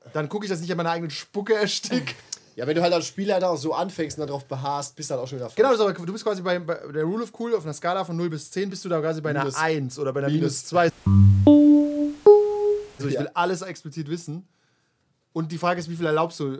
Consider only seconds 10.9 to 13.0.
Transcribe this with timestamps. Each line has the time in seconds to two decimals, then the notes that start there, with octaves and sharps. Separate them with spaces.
11.06 G2
11.47 D4
12.26 G#4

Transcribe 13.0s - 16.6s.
So, ich ja. will alles explizit wissen. Und die Frage ist, wie viel erlaubst du?